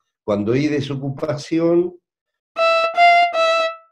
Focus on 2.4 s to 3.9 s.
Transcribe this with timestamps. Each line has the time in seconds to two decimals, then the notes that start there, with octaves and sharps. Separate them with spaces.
2.58 E5
2.96 F5
3.35 E5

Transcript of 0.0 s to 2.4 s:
cuando hay desocupación,